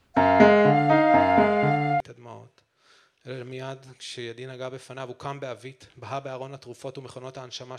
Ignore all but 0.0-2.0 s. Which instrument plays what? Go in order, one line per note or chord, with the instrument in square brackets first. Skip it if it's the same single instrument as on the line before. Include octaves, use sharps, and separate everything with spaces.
[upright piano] F#2 [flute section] F5
[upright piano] G#3
D3
D#4
F#2
G#3
D3